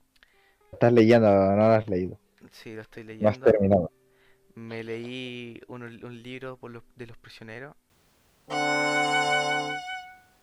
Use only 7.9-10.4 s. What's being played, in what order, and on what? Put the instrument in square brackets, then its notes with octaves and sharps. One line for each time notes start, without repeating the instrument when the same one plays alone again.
[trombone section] D3 C4 D4 [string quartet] F#5